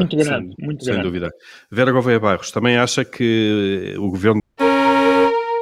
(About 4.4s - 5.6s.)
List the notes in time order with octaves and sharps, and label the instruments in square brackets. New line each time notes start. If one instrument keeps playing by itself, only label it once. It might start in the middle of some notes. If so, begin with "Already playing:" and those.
[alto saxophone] C#4 [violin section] A#4